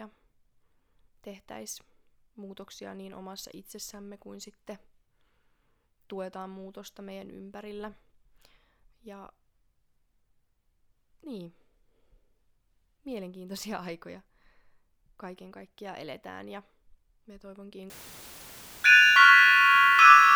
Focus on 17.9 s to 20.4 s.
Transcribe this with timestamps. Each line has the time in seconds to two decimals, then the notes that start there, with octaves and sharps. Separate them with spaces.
18.84 F#6 G#6 A6 D7 D#7 F7
19.16 C#6 F6 F#6 B6 D7 G7
19.99 D6 E6 F#6 G#6 D#7 E7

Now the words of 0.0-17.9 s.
ja tehtäisiin muutoksia niin omassa itsessämme kuin sitten tuetaan muutosta meidän ympärillä. Ja niin, mielenkiintoisia aikoja kaiken kaikkiaan eletään ja me toivonkin